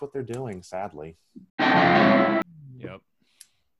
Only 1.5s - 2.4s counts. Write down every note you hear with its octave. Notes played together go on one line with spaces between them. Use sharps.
C4 D#4 A4 D#5 G5 A5
F2 C#3 F4 D#5
G#3 C4 D#4 C#5 E5
E4